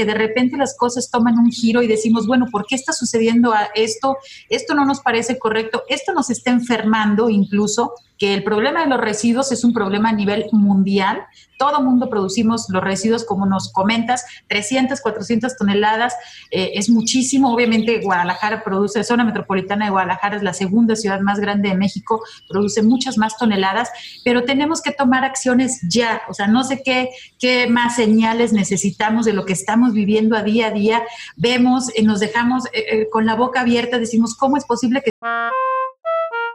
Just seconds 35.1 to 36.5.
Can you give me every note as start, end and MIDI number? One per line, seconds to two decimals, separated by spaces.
35.23 35.46 58
35.50 35.84 72
36.05 36.24 76
36.32 36.47 70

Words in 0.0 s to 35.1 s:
de repente las cosas toman un giro y decimos, bueno, ¿por qué está sucediendo esto? Esto no nos parece correcto, esto nos está enfermando incluso el problema de los residuos es un problema a nivel mundial. Todo mundo producimos los residuos, como nos comentas, 300, 400 toneladas, eh, es muchísimo. Obviamente Guadalajara produce, zona metropolitana de Guadalajara es la segunda ciudad más grande de México, produce muchas más toneladas, pero tenemos que tomar acciones ya. O sea, no sé qué, qué más señales necesitamos de lo que estamos viviendo a día a día. Vemos, y nos dejamos eh, eh, con la boca abierta, decimos, ¿cómo es posible que